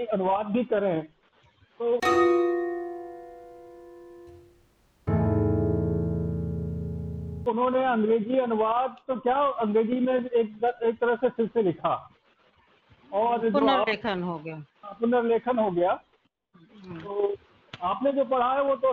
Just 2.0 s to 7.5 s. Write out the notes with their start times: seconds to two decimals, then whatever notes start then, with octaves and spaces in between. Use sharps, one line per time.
2.02 F4 F#4 B4 D#6
5.07 E2 G#2 C3 E3 A3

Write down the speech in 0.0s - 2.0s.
अनुवाद भी करें तो